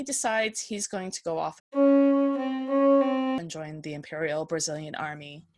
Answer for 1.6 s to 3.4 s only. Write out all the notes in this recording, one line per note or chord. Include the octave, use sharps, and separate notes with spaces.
C#4
C4
C#4
C4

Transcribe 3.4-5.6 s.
and join the imperial brazilian army.